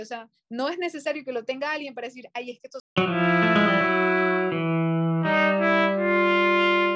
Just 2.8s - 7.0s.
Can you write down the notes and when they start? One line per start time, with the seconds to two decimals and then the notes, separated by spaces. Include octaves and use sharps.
2.98 F#3
3.07 F3 E4
3.42 A3
3.56 G#3
3.68 G3
3.81 F#3
4.52 E3
5.24 G3 D#4
5.60 E4
5.96 F4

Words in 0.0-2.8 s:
O sea, no es necesario que lo tenga alguien para decir, ay, es que esto